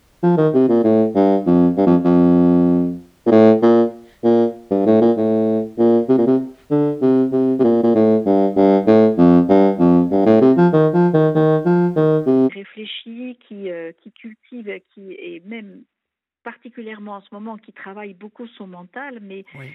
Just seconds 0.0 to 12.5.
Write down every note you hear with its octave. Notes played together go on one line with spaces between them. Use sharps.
F3
D#3
C3
A#2
A2
G2
F2
G2
F2
F2
A#2
A2
A#2
A#2
G2
A2
A#2
A2
A#2
C3
A#2
C3
D3
C3
C3
C3
A#2
A#2
A2
G2
G2
A2
F2
G2
F2
G2
A2
C3
F3
D#3
F3
D#3
D#3
F3
D#3
C3